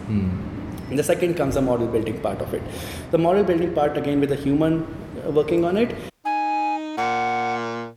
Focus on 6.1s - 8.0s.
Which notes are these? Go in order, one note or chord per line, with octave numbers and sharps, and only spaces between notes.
D#4 G#5
A#2 F#5